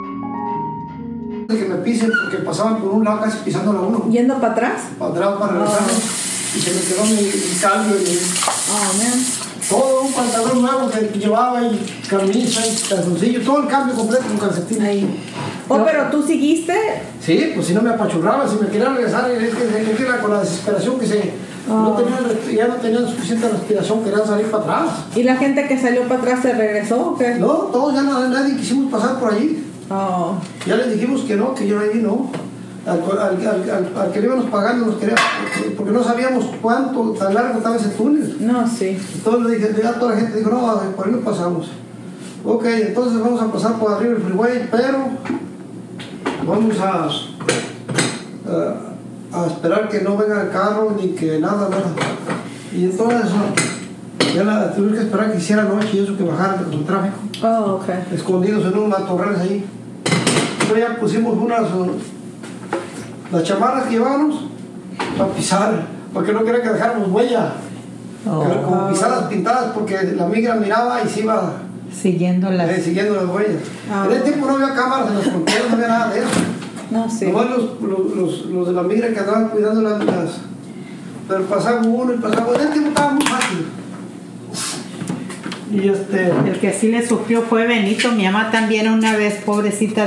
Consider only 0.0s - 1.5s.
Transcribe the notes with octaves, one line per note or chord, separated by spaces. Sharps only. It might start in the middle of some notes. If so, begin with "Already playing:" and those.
Already playing: G3 C#4 C#6
A#2
G#5
G#3 A#5
D#3
F2
A#3
G#3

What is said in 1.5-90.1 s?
de que me pisen, porque pasaban por un lado casi pisándola uno. Yendo para atrás. Para atrás, para regresarnos. Y se me quedó mi, mi cambio y mi- Oh, man. todo un pantalón nuevo que llevaba y camisa y calzoncillo, todo el cambio completo con calcetín. Ahí. Oh, pero tú seguiste. Sí, pues si no me apachurraba, si me quería regresar, es que, es que era con la desesperación que se... No Ah. tenían, ya no tenían suficiente respiración, querían salir para atrás. ¿Y la gente que salió para atrás se regresó o qué? No, todos ya nadie quisimos pasar por allí. Oh. Ya les dijimos que no, que yo ahí no. Al, al, al, que le íbamos pagando nos quería, porque no sabíamos cuánto, tan largo estaba ese túnel. No, sí. Entonces le dije, ya toda la gente dijo, no, por ahí no pasamos. Ok, entonces vamos a pasar por arriba del freeway, pero vamos a, a, a esperar que no venga el carro ni que nada, nada. Y entonces ya la, tuvimos que esperar que hiciera noche y eso que bajaran con el tráfico Oh, ok. escondidos en unos matorrales ahí. Entonces ya pusimos unas, uh, las chamarras que llevábamos para pisar, porque no quería que dejáramos huella, Oh. Como pisadas pintadas, porque la migra miraba y se iba Siguiendo las. eh, siguiendo las huellas. Ah. En ese tiempo no había cámaras en las fronteras, no había nada de eso. No, sí. Nomás los, los, los, los de la migra que andaban cuidando las, las- Pero pasaba uno y pasaba. Ese tiempo estaba muy fácil. Y este. El que sí le sufrió fue Benito. Mi mamá también una vez, pobrecita,